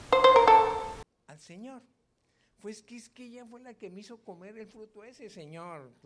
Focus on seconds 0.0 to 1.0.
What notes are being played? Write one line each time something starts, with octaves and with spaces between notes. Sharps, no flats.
C5
C5
A#4
A4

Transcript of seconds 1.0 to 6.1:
al Señor. Pues que es que ella fue la que me hizo comer el fruto ese, Señor.